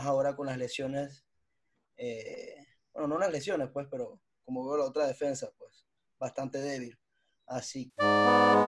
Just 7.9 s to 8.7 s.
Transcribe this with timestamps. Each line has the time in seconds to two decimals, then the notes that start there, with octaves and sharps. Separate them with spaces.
7.99 G#2 D5
8.25 B3
8.51 G#3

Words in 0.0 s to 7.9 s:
ahora con las lesiones. Eh, bueno, no las lesiones, pues, pero como veo la otra defensa, pues, bastante débil. Así